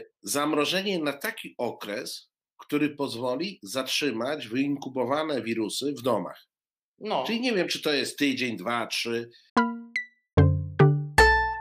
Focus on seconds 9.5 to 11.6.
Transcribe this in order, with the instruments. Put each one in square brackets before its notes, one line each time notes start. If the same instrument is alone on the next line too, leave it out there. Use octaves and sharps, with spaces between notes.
[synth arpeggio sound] A#3 B5 F6
B6
F#2 D3 C5
D3 G4 F#6
[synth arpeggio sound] B1 A4 [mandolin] A5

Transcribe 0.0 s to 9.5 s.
Zamrożenie na taki okres, który pozwoli zatrzymać wyinkubowane wirusy w domach. No, Czyli nie wiem, czy to jest tydzień, dwa, trzy,